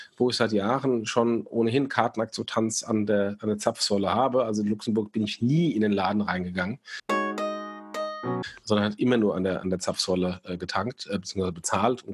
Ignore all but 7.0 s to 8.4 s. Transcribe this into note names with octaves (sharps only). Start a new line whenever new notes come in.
G#3 D#4 F#4 C#5
D#5
D#5
B2 F#3 C#4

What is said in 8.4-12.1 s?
sondern hat immer nur an der, an der Zapfsäule äh, getankt, äh, beziehungsweise bezahlt und